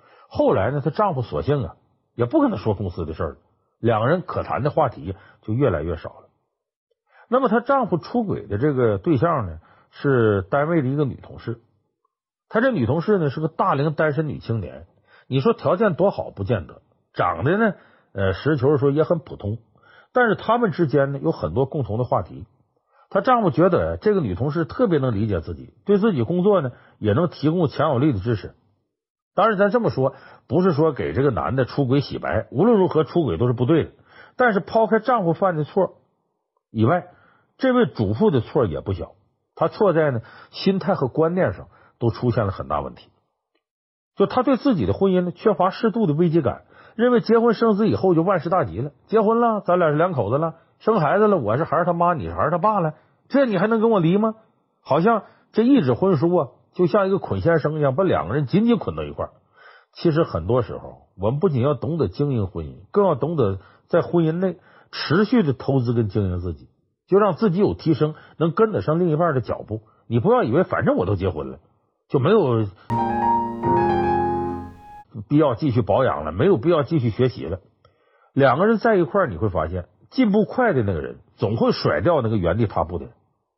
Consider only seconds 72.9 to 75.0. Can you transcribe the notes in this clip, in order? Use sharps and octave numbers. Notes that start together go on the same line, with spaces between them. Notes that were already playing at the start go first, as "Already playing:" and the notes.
Already playing: A#2 G#3 A#5
G5
G#5
A#5
F2 C3 F3 G#3 A#5
G#5
G5
G#5